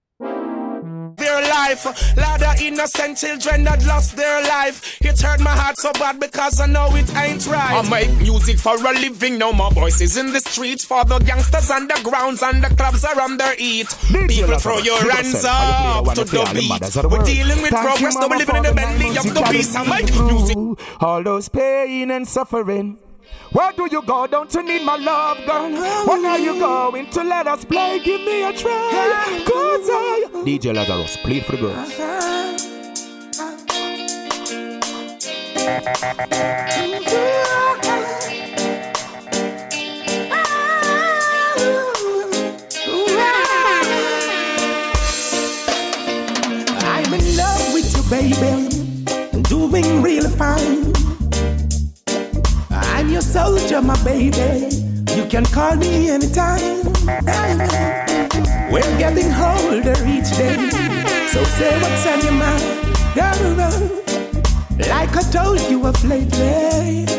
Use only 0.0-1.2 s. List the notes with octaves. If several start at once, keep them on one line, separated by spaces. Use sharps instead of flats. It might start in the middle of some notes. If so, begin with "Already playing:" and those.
A#3 C4 C#4 D#4 E4 G4
E3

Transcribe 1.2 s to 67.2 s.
their life. Lot of innocent children that lost their life. It hurt my heart so bad because I know it ain't right. I make music for a living, no more voices in the streets. For the gangsters on the grounds and the clubs are on their eat. People throw your hands up to the beat. We're dealing with progress, though we're living in the belly of the beast. I make music. All those pain and suffering. Where do you go? Don't you need my love, girl? When are you going to let us play? Give me a try. Cause I. DJ Lazarus, play for the girls. I'm baby. Doing real fine. I'm your soldier, my baby. You can call me anytime. We're getting older each day. So say what's on your mind. Like I told you of lately,